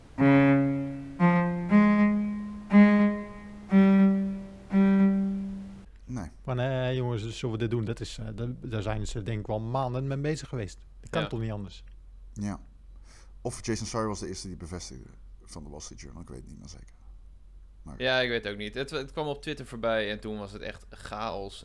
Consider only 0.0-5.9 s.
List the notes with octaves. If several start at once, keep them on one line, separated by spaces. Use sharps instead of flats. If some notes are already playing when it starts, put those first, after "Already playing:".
C#3
F3
G#3
G#3
G3
G3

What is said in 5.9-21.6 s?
Nee. Maar nee, jongens, zullen we dit doen? Dat is, uh, daar zijn ze denk ik wel maanden mee bezig geweest. Dat kan ja. toch niet anders? Ja. Of Jason Schreier was de eerste die bevestigde van de Wall Street Journal. Ik weet het niet meer zeker. Ja, ik weet ook niet. Het, het, kwam op Twitter voorbij en toen was het echt chaos.